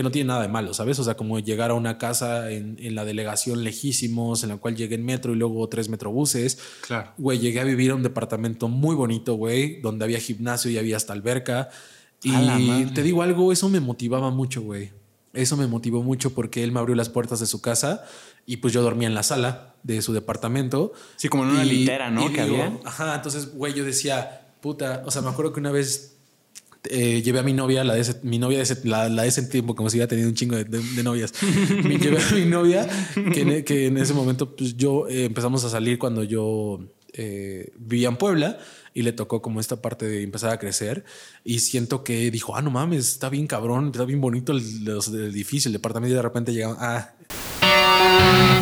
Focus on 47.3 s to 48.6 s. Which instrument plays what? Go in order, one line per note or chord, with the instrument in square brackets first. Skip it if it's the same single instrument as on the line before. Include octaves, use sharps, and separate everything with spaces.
[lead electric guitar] F#3 [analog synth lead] D5 [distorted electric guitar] A#5
[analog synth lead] F#4
[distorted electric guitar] C2 F#2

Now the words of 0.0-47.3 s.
que no tiene nada de malo, ¿sabes? O sea, como llegar a una casa en, la delegación lejísimos, en la cual llegué en metro y luego tres metrobuses. Claro. Güey, llegué a vivir a un departamento muy bonito, güey, donde había gimnasio y había hasta alberca. Y te digo algo, eso me motivaba mucho, güey. Eso me motivó mucho porque él me abrió las puertas de su casa y pues yo dormía en la sala de su departamento. Sí, como en una litera, ¿no? que había. Ajá, entonces, güey, yo decía, puta, o sea, me acuerdo que una vez eh, llevé a mi novia, la de ese, mi novia de ese, la, de ese tiempo, como si hubiera tenido un chingo de, novias. me llevé a mi novia, que en, ese momento, pues yo eh, empezamos a salir cuando yo eh, vivía en Puebla y le tocó como esta parte de empezar a crecer y siento que dijo, ah, no mames, está bien cabrón, está bien bonito el, edificio, el departamento y de repente llegaron, ah,